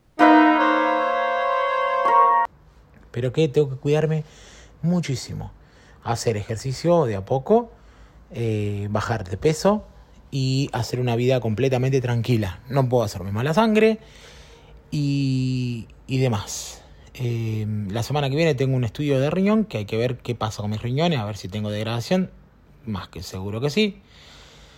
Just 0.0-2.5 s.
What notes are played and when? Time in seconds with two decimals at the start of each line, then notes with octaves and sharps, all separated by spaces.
0.19 A#3 D#4 B4 E5
0.58 C5 C#5
2.05 A#4 C#6